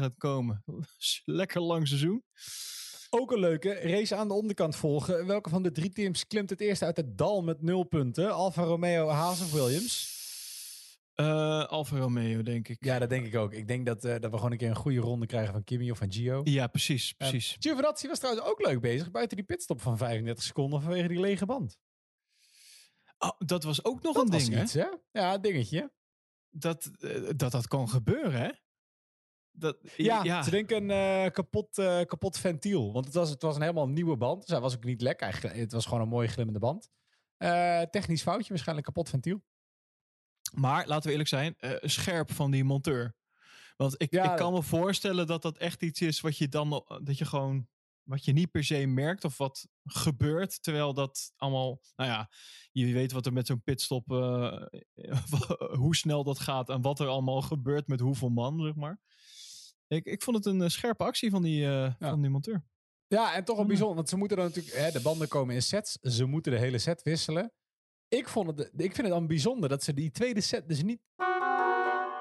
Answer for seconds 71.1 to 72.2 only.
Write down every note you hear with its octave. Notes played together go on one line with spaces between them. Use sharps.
F4 F#4 D6
C4 F#4 G4 C5
A#3 F4 G#4
B3 D5 C6